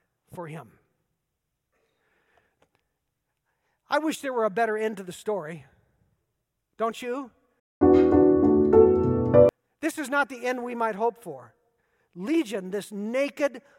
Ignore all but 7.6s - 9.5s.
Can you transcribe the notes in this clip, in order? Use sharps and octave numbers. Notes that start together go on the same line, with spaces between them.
E2 D4 F#4
E2 D4 F#4
A3 D4 F#4
E2 F#4 A4
B2
B2 B4 D5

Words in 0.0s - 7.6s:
for him. I wish there were a better end to the story. Don't you?